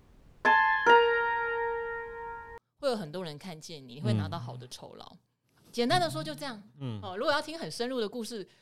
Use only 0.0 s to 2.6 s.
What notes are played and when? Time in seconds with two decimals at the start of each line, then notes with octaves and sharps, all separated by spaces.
0.45 G#5 A5 C6
0.86 A#4 A#5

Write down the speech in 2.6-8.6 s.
会有很多人看见你，会拿到好的酬劳。嗯、简单的说就这样。嗯，哦，如果要听很深入的故事，